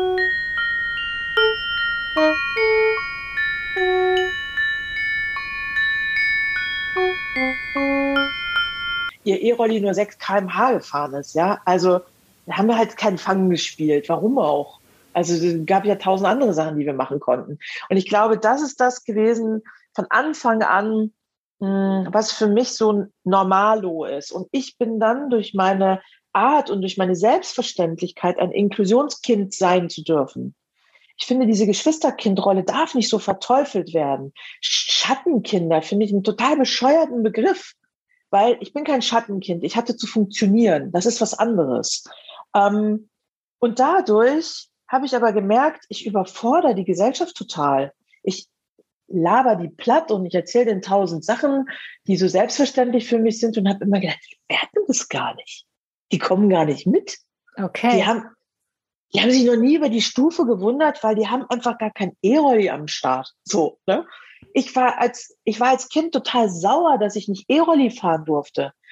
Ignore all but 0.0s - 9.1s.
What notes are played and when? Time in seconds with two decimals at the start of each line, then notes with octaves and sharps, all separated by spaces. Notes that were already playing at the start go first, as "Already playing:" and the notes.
Already playing: F#4 F#6
0.18 A#6
0.57 F6
0.97 F7
1.37 A4 F6
1.78 A#6
2.17 D#4 C#6
2.57 A4 C#7
2.97 C#6
3.37 A6
3.77 F#4 A6
4.17 F#7
4.57 A6
4.96 C#7
5.36 C#6
5.76 A6
6.16 C#7
6.56 F#6
6.97 F#4 C#6
7.36 C4 C7
7.76 C#4 C#6
8.16 F6
8.56 F6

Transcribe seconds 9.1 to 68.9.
ihr E-Rolli nur 6 kmh gefahren ist. Ja, also da haben wir halt kein Fangen gespielt. Warum auch? Also es gab ja tausend andere Sachen, die wir machen konnten. Und ich glaube, das ist das gewesen von Anfang an, hm, was für mich so ein Normalo ist. Und ich bin dann durch meine Art und durch meine Selbstverständlichkeit ein Inklusionskind sein zu dürfen. Ich finde, diese Geschwisterkindrolle darf nicht so verteufelt werden. Schattenkinder finde ich einen total bescheuerten Begriff, weil ich bin kein Schattenkind. Ich hatte zu funktionieren. Das ist was anderes. Ähm, und dadurch habe ich aber gemerkt, ich überfordere die Gesellschaft total. Ich laber die platt und ich erzähle den tausend Sachen, die so selbstverständlich für mich sind und habe immer gedacht, die merken das gar nicht die kommen gar nicht mit. Okay. Die haben, die haben sich noch nie über die Stufe gewundert, weil die haben einfach gar kein E-Rolli am Start. So, ne? Ich war als, ich war als Kind total sauer, dass ich nicht E-Rolli fahren durfte.